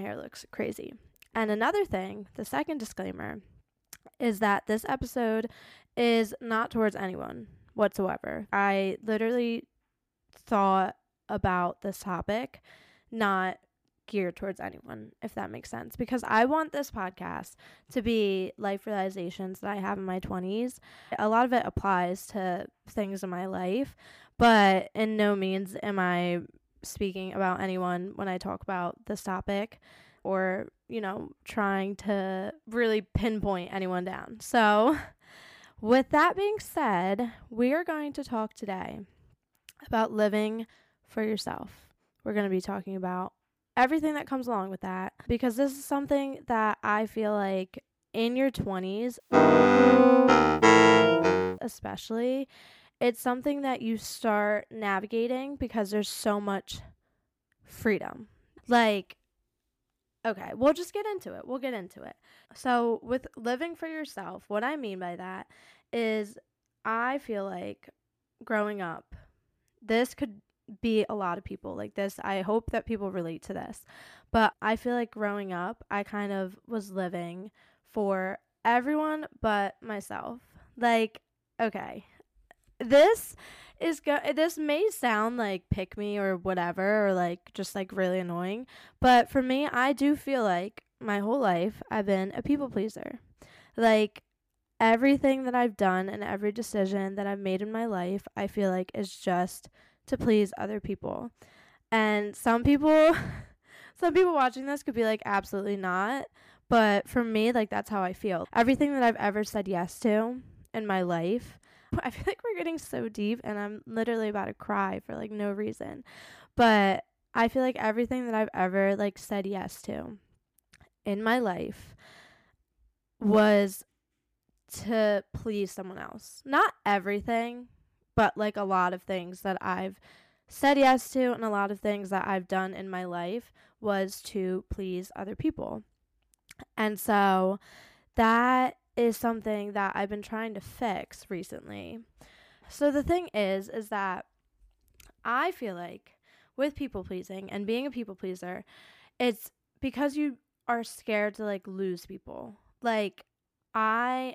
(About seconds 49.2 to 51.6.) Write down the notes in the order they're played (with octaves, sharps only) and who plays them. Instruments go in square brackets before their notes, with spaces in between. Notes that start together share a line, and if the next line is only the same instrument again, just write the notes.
[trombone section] A#1 D#3 E4 [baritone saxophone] G2 [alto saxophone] B3
[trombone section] C4
[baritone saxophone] D#2
[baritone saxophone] A2 [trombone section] E3 F3 E4 [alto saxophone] A#4
[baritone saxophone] F#2